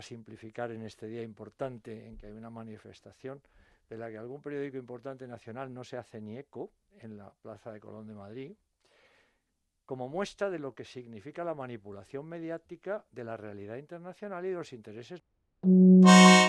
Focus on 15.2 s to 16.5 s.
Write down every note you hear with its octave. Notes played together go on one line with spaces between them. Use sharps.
F#3
D#4 F#4 C5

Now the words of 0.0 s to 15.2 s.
simplificar en este día importante en que hay una manifestación de la que algún periódico importante nacional no se hace ni eco en la Plaza de Colón de Madrid, como muestra de lo que significa la manipulación mediática de la realidad internacional y de los intereses